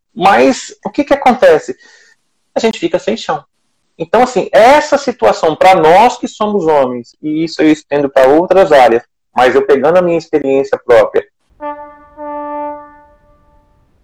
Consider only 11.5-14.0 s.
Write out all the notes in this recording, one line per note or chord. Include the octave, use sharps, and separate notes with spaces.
D4
D4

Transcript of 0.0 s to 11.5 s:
mas o que, que acontece? A gente fica sem chão. Então, assim, essa situação para nós que somos homens, e isso eu estendo para outras áreas, mas eu pegando a minha experiência própria